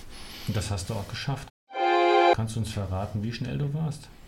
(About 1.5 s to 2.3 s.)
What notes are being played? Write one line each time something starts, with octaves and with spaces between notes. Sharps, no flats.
F4 G#4 C5 G5